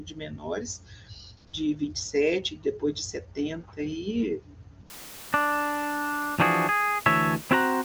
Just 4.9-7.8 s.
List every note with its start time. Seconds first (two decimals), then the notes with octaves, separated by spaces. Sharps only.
5.34 D4
6.40 E3 F3 D4 F#4 G#4
6.69 G#4
7.06 D2 E3 A4 C#5 E5
7.51 C4 E4 F#4 C5 F#5 A#5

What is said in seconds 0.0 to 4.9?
de Menores de 27 depois de 70 e